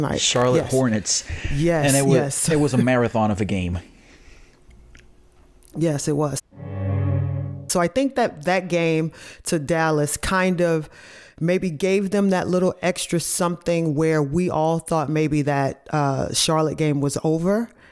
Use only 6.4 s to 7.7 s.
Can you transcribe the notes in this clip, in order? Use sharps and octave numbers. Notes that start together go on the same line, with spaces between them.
G2 C#3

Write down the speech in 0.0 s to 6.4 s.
night. Charlotte Yes. Hornets. Yes, and it was yes. it was a marathon of a game. Yes, it was.